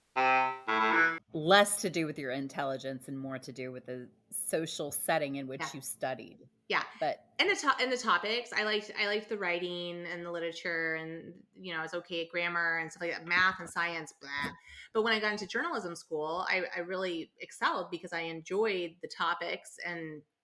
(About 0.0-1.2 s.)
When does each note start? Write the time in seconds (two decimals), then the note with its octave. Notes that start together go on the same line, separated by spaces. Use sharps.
0.17 C3
0.68 A2
0.80 A2
0.93 E3